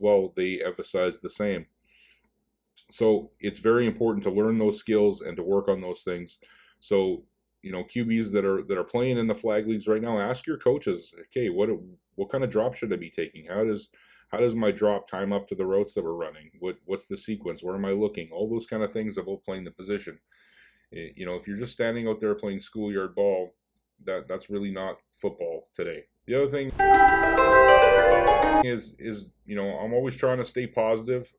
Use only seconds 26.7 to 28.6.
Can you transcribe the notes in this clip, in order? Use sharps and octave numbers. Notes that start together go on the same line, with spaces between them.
G4
E4
G4
E5
C5
G4
D5
B4
F4
C#5
G#4
D#4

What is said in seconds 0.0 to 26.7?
well, they emphasize the same. So it's very important to learn those skills and to work on those things. So you know QBs that are that are playing in the flag leagues right now, ask your coaches, okay, what what kind of drop should I be taking? How does how does my drop time up to the routes that we're running? What what's the sequence? Where am I looking? All those kind of things about playing the position. Eh, you know, if you're just standing out there playing schoolyard ball, that that's really not football today. The other thing